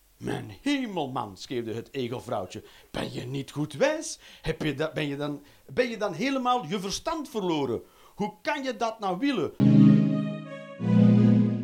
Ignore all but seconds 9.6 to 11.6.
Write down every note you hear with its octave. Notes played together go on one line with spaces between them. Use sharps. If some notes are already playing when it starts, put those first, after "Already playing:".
Already playing: C3 D#3 G#3 C#4
D#5
D#5
C#5
A#2 F3 G#3 B3 B4
G#4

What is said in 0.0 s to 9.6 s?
Mijn hemel, man, schreeuwde het egelvrouwtje. Ben je niet goed wijs? Heb je dat, ben, je dan, ben je dan helemaal je verstand verloren? Hoe kan je dat nou willen?